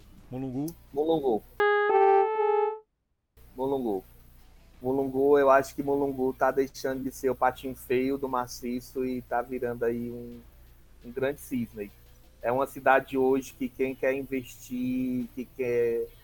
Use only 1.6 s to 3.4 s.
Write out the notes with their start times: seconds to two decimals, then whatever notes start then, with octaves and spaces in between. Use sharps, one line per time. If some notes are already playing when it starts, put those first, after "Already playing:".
Already playing: G#4
1.90 G4 A4
2.36 G#4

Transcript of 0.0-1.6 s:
aí. Mulungu. Mulungu.